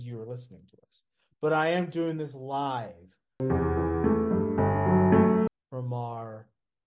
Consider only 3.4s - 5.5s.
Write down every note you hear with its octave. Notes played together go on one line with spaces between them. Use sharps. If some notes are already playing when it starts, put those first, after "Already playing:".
Already playing: C3
E2
E3
A3
G2
G1
F#3
A3